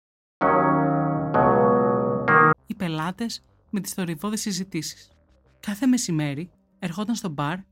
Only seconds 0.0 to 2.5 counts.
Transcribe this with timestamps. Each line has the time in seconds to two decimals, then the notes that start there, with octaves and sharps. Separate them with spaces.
0.41 D#2 D#3 F#3 C#4
1.34 C#2 B2 F#3
2.28 D#3 A#3